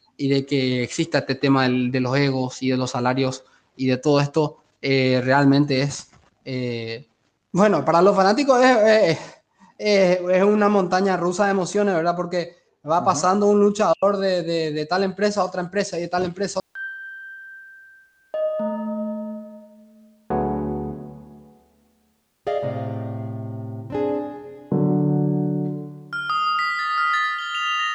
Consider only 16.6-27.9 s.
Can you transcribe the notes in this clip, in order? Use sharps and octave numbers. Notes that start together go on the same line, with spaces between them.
G6
D#5
A3
D2 F#3 A3 B3 G#4 F#5
G#4 D5 D#5 F5
A2 C3
C4 D4 G#4
D3 F#3
F6
D#6
B6
A6
F6
A6
G7
F7
A#6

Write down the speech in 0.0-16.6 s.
y de que exista este tema de los egos y de los salarios y de todo esto, eh, realmente es, eh, bueno, para los fanáticos es, es, una montaña rusa de emociones, ¿verdad? Porque va pasando un luchador de, de, tal empresa a otra empresa y de tal empresa